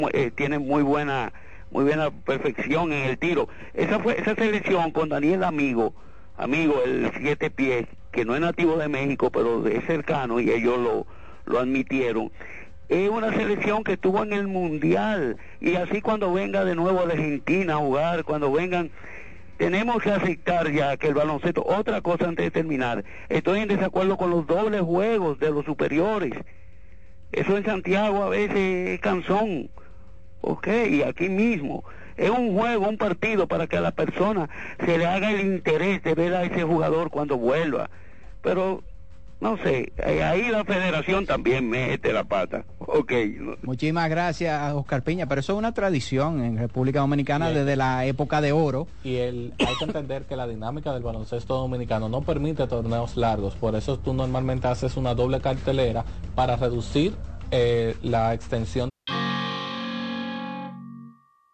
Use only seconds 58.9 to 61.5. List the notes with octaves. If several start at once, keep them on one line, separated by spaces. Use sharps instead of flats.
C#3 F#3 A#3 C#4 C5 C#6 D6 A#6